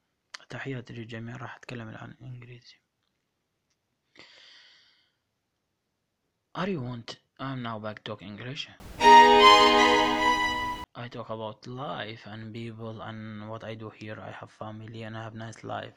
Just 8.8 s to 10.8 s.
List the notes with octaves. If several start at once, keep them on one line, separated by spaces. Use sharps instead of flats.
B3 D#4 G#4 A#5
C6
B5
B5